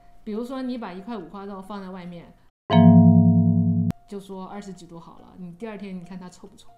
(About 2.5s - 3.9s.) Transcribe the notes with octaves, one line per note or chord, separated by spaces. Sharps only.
G#2 E3 F3 A#3